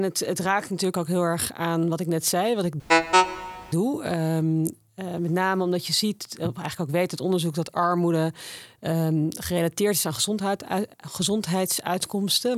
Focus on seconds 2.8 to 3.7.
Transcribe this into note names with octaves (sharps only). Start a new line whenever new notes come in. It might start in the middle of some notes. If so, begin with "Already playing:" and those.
E3
F#3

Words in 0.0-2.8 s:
het, het raakt natuurlijk ook heel erg aan wat ik net zei, wat ik